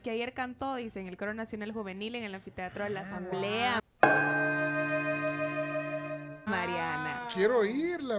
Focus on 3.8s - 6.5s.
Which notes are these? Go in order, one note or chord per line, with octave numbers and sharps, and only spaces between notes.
D3 F4 D#5 G#5 G6